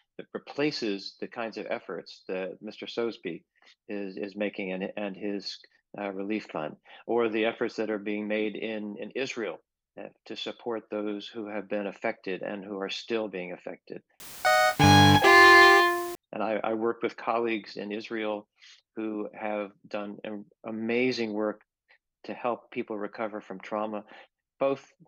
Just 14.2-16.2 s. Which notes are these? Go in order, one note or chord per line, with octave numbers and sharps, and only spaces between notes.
D#5 F#5
G2 D3 G#5
F4 G4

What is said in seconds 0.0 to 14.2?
replaces the kinds of efforts that Mr. Sosebee is, is making and, and his uh, relief fund, or the efforts that are being made in, in Israel uh, to support those who have been affected and who are still being affected.